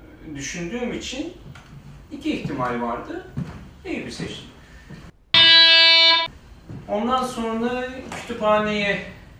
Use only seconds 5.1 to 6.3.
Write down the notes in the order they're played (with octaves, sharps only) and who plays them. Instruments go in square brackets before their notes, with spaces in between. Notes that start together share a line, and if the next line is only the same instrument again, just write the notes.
[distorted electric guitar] E4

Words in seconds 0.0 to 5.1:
düşündüğüm için iki ihtimal vardı. Eyüp'ü seçtim.